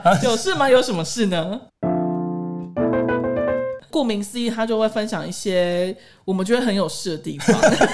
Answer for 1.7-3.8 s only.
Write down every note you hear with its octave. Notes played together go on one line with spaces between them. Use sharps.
D3 F3 C4 F4 E5
B2 A3 E4 D5
C5
B4
C5
D5
C5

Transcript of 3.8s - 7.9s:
顾名思义，他就会分享一些我们觉得很有事的地方。